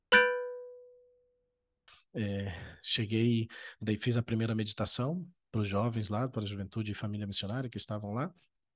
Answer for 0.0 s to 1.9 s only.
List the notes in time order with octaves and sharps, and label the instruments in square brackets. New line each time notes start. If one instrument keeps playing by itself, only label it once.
[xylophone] B4 B5 F#6 G6 A6 D7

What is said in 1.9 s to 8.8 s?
é, cheguei, daí fiz a primeira meditação para os jovens lá, para a juventude e família missionária que estavam lá.